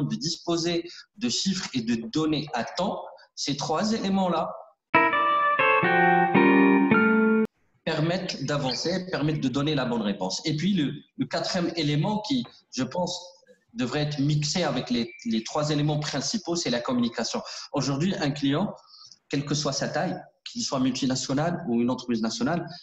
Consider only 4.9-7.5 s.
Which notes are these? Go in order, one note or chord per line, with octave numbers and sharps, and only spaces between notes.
E4 A#4
D5
A4 C5 C#5
F3 F#4 G5
G3 C#4 F4 A#4
A3 F6